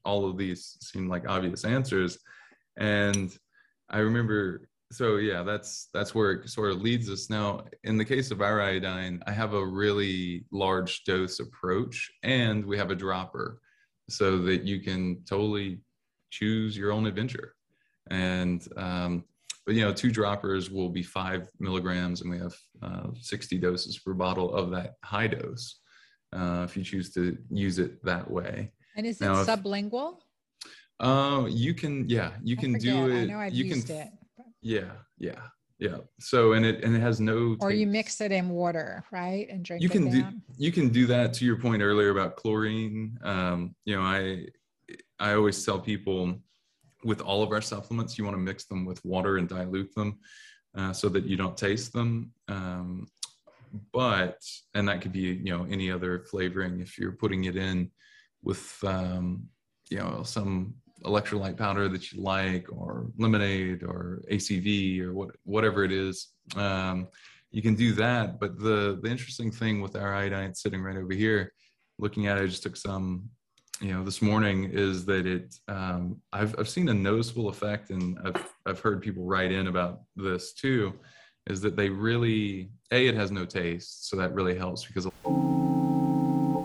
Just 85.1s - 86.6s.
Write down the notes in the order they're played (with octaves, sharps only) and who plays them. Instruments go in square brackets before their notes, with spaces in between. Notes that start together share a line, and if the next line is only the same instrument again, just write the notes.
[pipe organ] D3 F3 C4 C#4 D#4